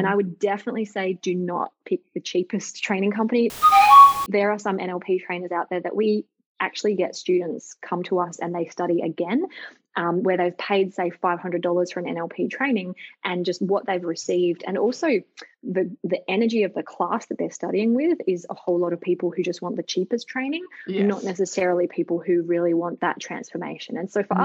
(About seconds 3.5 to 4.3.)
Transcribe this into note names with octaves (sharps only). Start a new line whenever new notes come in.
D#6
G5
G#5
C#6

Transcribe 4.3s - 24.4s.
There are some NLP trainers out there that we actually get students come to us and they study again um, where they've paid say $500 for an nlp training and just what they've received and also the the energy of the class that they're studying with is a whole lot of people who just want the cheapest training yes. not necessarily people who really want that transformation and so for mm.